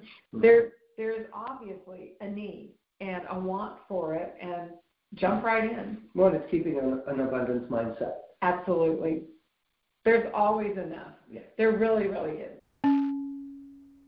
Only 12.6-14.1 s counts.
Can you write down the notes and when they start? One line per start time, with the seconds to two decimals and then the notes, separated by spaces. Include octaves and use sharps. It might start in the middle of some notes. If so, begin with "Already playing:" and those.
12.84 C#4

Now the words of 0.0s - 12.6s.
Mm-hmm. There, there's obviously a need and a want for it, and jump right in. Well, it's keeping an, an abundance mindset. Absolutely. There's always enough. Yeah. There really, really is.